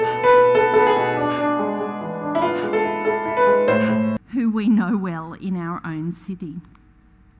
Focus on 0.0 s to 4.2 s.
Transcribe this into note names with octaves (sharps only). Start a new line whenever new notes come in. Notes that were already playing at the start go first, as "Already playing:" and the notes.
Already playing: B2 A4
B3
B4
B2
B3 A4
B3 A4
G#4
B2
D4
D4
G#3
G#3
E3
D4
E4
B3 F4
G#3
A4
E4
E4 A4
E4
B4
G#3
A2 C5
A2